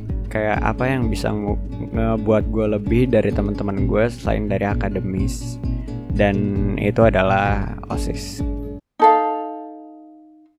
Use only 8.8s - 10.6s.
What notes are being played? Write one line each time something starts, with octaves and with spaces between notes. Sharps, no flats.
D#4 A4 F5